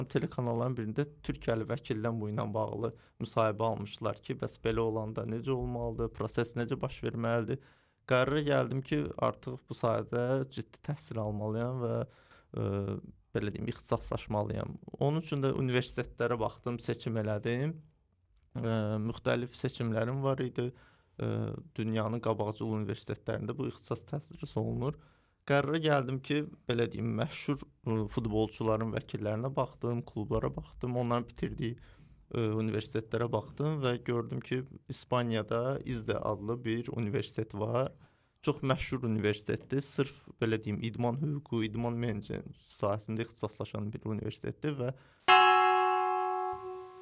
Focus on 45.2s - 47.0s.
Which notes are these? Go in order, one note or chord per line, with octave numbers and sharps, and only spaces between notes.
F#4 G#5 C6 E6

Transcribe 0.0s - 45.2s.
telekanalların birində Türkiyəli vəkildən bu ilə bağlı müsahibə almışdılar ki, bəs belə olanda necə olmalıdır, proses necə baş verməlidir? Qərara gəldim ki, artıq bu sahədə ciddi təhsil almalıyam və e, belə deyim, ixtisaslaşmalıyam. Onun üçün də universitetlərə baxdım, seçim elədim. E, müxtəlif seçimlərim var idi. Ə, dünyanın qabaqcıl universitetlərində bu ixtisas tədris olunur. Qərara gəldim ki, belə deyim, məşhur futbolçuların vəkillərinə baxdım, klublara baxdım, onların bitirdiyi universitetlərə baxdım və gördüm ki, İspaniyada İZDE adlı bir universitet var. Çox məşhur universitetdir. Sırf belə deyim, idman hüququ, idman menecment sahəsində ixtisaslaşan bir universitetdir və